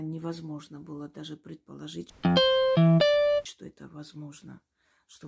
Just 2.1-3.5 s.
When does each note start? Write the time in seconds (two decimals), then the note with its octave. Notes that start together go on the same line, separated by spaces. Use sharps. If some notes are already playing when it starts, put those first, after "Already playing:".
2.25 F2
2.37 C5
2.77 E3
3.01 D5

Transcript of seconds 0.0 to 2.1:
невозможно было даже предположить,